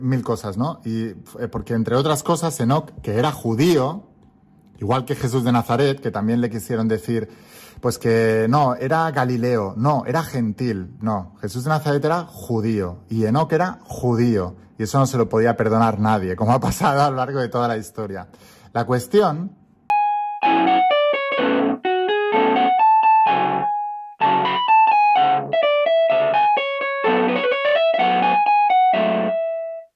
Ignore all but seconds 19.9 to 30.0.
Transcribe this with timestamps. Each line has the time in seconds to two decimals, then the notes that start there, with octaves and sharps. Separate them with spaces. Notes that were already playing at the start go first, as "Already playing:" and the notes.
Already playing: G#5
20.43 B1 B2 F#3 C#4 E4 G#5
20.67 F#5
20.91 D5
21.14 C#5
21.32 C#5
21.37 B1 B2 A3 C#4 B4
21.85 F#4
22.09 G#4
22.32 B1 B2 A3 C#4 A4
22.56 F#5
22.79 A5
23.03 A5
23.26 D2 C#3 F#3 G#5
24.21 D2 C#3 F#3 A5
24.45 B5
24.68 A5
24.87 A5
24.92 G#5
25.16 D2 C#3 F#5
25.53 E5
25.63 D5
25.86 E5
26.10 D2 C#3 E5
26.34 G#5
26.57 C#5
26.81 C#5
27.04 A2 F#3 B3 A4
27.28 B4
27.36 C#5
27.43 B4
27.51 C#5
27.65 D5
27.75 E5
27.94 E5
27.99 A2 F#3 B3 F#5
28.22 G#5
28.46 G#5
28.70 F#5
28.93 G#2 F#3 A3 E5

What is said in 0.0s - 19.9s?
mil cosas, ¿no? Y porque entre otras cosas, Enoch, que era judío, igual que Jesús de Nazaret, que también le quisieron decir, pues que no, era Galileo, no, era gentil, no, Jesús de Nazaret era judío y Enoch era judío y eso no se lo podía perdonar nadie, como ha pasado a lo largo de toda la historia. La cuestión